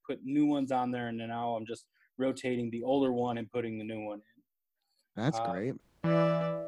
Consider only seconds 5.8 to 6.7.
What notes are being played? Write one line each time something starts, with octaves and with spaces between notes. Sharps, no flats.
E3 D5 E5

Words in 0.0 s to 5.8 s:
put new ones on there, and then now I'm just rotating the older one and putting the new one in. That's uh, great,